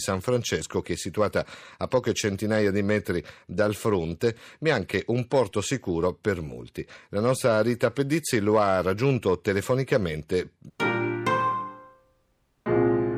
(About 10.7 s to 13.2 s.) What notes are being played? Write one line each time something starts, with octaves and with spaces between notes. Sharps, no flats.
A#2 G3 D4 G4 A#4
C5
C2 A#2 F3 G#3